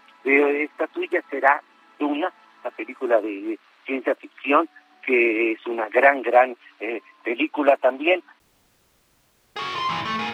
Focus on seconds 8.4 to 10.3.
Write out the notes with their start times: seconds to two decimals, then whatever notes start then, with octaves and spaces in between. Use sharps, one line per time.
9.56 F#4 G#4
9.75 F4 C6
9.89 G2 E3
10.05 A3
10.19 A#3 G#4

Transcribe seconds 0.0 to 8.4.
de estatuillas será Duna, la película de ciencia ficción, que es una gran, gran eh, película también.